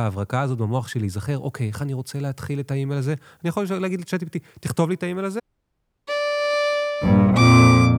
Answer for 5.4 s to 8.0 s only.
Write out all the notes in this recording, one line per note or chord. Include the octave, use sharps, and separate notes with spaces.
D5
A#1 G2
F2 A#2 D6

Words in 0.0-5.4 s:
ההברקה הזאת במוח שלי, להיזכר, אוקיי, איך אני רוצה להתחיל את האימייל הזה? אני יכול להגיד לצ'אט GPT, תכתוב לי את האימייל הזה,